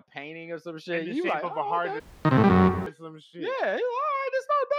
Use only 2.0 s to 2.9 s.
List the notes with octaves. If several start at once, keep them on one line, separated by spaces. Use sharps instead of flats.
D#3
C3
A2
G3
F#2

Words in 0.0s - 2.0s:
painting or some shit. in You like, of a oh, heart okay.